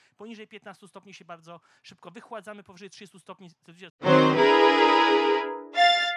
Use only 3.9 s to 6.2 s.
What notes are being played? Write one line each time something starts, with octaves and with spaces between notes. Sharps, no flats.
D#3 F#3 C4 C5
D4 E4 G#4 A#4 B4
F5 A6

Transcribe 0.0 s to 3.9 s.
Poniżej 15 stopni się bardzo szybko wychładzamy, powyżej 30 stopni Celsjusza,